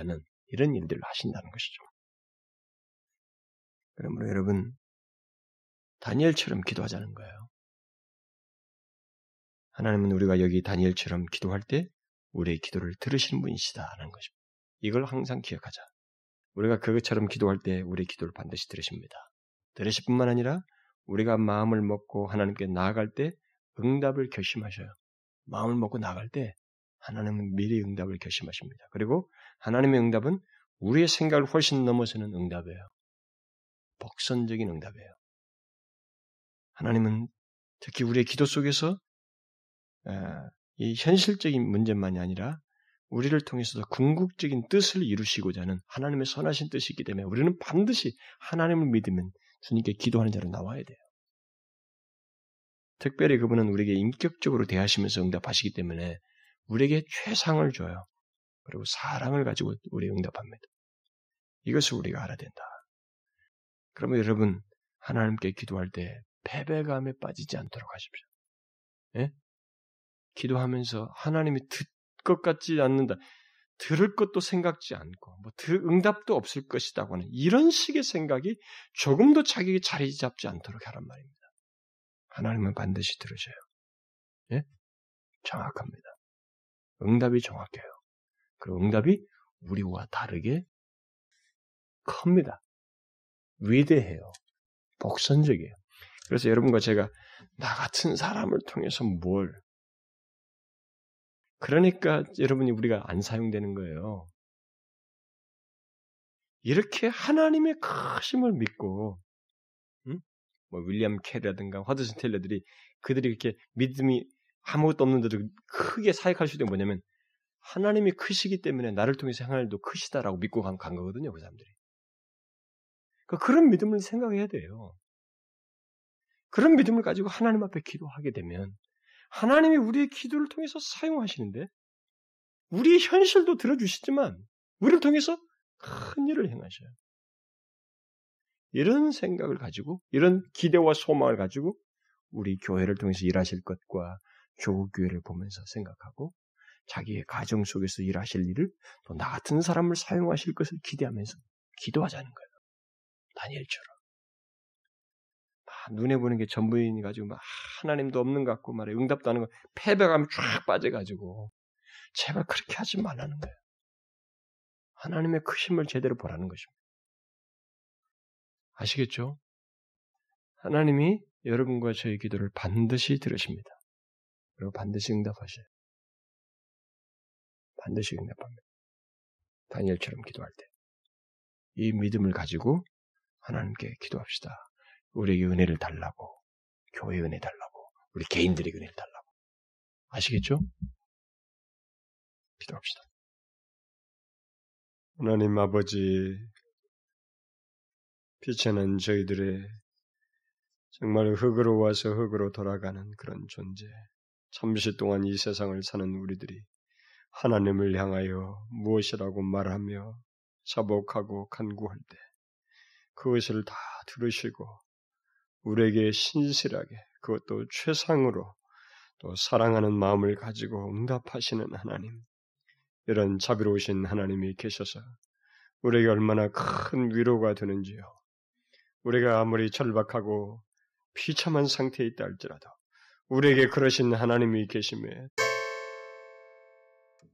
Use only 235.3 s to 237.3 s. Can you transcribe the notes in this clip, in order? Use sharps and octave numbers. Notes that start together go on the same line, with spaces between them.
A4 C5 C#5 E5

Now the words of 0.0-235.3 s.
하는 이런 일들을 하신다는 것이죠. 그러므로 여러분 다니엘처럼 기도하자는 거예요. 하나님은 우리가 여기 다니엘처럼 기도할 때 우리의 기도를 들으시는 분이시다라는 것입니다. 이걸 항상 기억하자. 우리가 그것처럼 기도할 때 우리의 기도를 반드시 들으십니다. 들으실 뿐만 아니라 우리가 마음을 먹고 하나님께 나아갈 때 응답을 결심하셔요. 마음을 먹고 나아갈 때 하나님은 미리 응답을 결심하십니다. 그리고 하나님의 응답은 우리의 생각을 훨씬 넘어서는 응답이에요. 복선적인 응답이에요. 하나님은 특히 우리의 기도 속에서 이 현실적인 문제만이 아니라 우리를 통해서도 궁극적인 뜻을 이루시고자 하는 하나님의 선하신 뜻이 있기 때문에 우리는 반드시 하나님을 믿으면 주님께 기도하는 자로 나와야 돼요. 특별히 그분은 우리에게 인격적으로 대하시면서 응답하시기 때문에 우리에게 최상을 줘요. 그리고 사랑을 가지고 우리 응답합니다. 이것을 우리가 알아야 된다. 그러면 여러분 하나님께 기도할 때 패배감에 빠지지 않도록 하십시오. 예? 기도하면서 하나님이 듣것 같지 않는다. 들을 것도 생각지 않고 뭐 응답도 없을 것이다고 하는 이런 식의 생각이 조금도 자기에게 자리 잡지 않도록 하란 말입니다. 하나님은 반드시 들으셔요. 예? 정확합니다. 응답이 정확해요. 그리고 응답이 우리와 다르게 큽니다. 위대해요. 복선적이에요. 그래서 여러분과 제가 나 같은 사람을 통해서 뭘 그러니까 여러분이 우리가 안 사용되는 거예요. 이렇게 하나님의 크심을 믿고 응? 뭐 윌리엄 캐리라든가 화드슨 텔러들이 그들이 이렇게 믿음이 아무것도 없는데도 크게 사역할 수 있는 게 뭐냐면 하나님이 크시기 때문에 나를 통해서 하나님도 크시다라고 믿고 간, 간 거거든요, 그 사람들이. 그러니까 그런 믿음을 생각해야 돼요. 그런 믿음을 가지고 하나님 앞에 기도하게 되면 하나님이 우리의 기도를 통해서 사용하시는데 우리의 현실도 들어주시지만 우리를 통해서 큰 일을 행하셔요. 이런 생각을 가지고 이런 기대와 소망을 가지고 우리 교회를 통해서 일하실 것과 교우교회를 보면서 생각하고 자기의 가정 속에서 일하실 일을 또나 같은 사람을 사용하실 것을 기대하면서 기도하자는 거예요. 다니엘처럼. 눈에 보는 게 전부인이 가지고 막 하나님도 없는 것 같고 말해 응답도 하는 거 패배감이 쫙 빠져가지고 제발 그렇게 하지 말라는 거예요. 하나님의 크심을 제대로 보라는 것입니다. 아시겠죠? 하나님이 여러분과 저의 기도를 반드시 들으십니다. 그리고 반드시 응답하셔요. 반드시 응답합니다. 다니엘처럼 기도할 때. 이 믿음을 가지고 하나님께 기도합시다. 우리에게 은혜를 달라고, 교회 은혜 달라고, 우리 개인들에게 은혜를 달라고. 아시겠죠? 기도합시다. 하나님 아버지, 빛에는 저희들의 정말 흙으로 와서 흙으로 돌아가는 그런 존재, 잠시 동안 이 세상을 사는 우리들이 하나님을 향하여 무엇이라고 말하며 자복하고 간구할 때 그것을 다 들으시고 우리에게 신실하게 그것도 최상으로 또 사랑하는 마음을 가지고 응답하시는 하나님, 이런 자비로우신 하나님이 계셔서 우리에게 얼마나 큰 위로가 되는지요. 우리가 아무리 절박하고 비참한 상태에 있다 할지라도 우리에게 그러신 하나님이 계심에